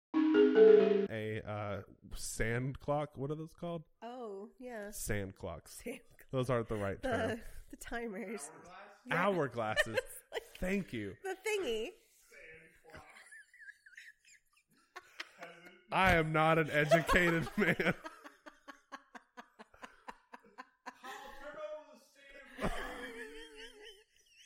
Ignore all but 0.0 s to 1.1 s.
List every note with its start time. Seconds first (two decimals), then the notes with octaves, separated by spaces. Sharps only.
0.14 C#4 D#4
0.34 C4 G#4
0.55 G3 A4
0.68 G#4
0.76 G3 G4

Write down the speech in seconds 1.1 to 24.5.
a uh, sand clock. What are those called? Oh, yeah. Sand clocks. Sam, Those aren't the right The, term. the timers. Hourglasses. Thank you. The thingy. Sand clock. Has it- I am not an educated man. I'll turn over the sand clock.